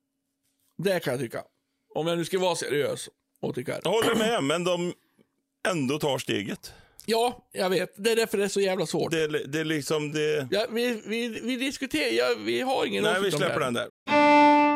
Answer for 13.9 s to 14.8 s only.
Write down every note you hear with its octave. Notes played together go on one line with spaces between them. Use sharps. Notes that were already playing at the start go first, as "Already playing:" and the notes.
D4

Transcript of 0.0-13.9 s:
Det kan jag tycka. Om jag nu ska vara seriös och tycka. Jag håller med, men de ändå tar steget. Ja, jag vet. Det är därför det är så jävla svårt. Det, det är liksom det... Ja, vi, vi, vi diskuterar, ja, vi har ingen Nej, vi släpper den där.